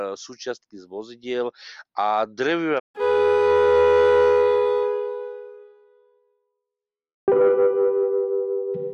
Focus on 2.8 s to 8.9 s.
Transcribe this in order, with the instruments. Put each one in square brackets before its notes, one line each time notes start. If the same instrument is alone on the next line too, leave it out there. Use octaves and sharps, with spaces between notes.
[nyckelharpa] G#4 B4
[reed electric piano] G4 B4